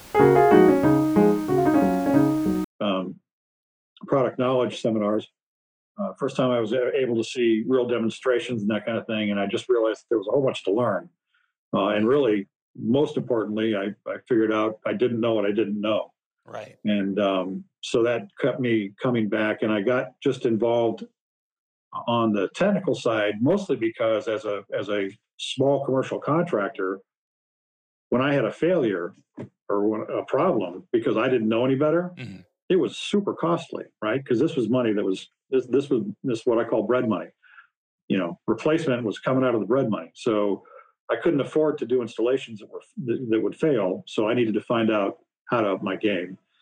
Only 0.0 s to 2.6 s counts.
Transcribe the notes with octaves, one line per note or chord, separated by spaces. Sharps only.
G#4
C#3 F#4 A#4
F4 G#4
F3 G#3 D#4 F#4
C#4
C#3 D#4
F3 G#3
C#3 F#4
F4
D#4
C#4 F4
F#3
C#4
C#3 D#4
F#3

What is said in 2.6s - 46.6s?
um, product knowledge seminars, uh, first time I was able to see real demonstrations and that kind of thing, and I just realized there was a whole bunch to learn. Uh, and really, most importantly, I, I figured out I didn't know what I didn't know. Right. And um, so that kept me coming back, and I got just involved on the technical side, mostly because as a as a small commercial contractor, when I had a failure or a problem because I didn't know any better, mm-hmm. it was super costly, right? Because this was money that was this this was this is what I call bread money. You know, replacement was coming out of the bread money, so I couldn't afford to do installations that were that, that would fail. So I needed to find out how to up my game.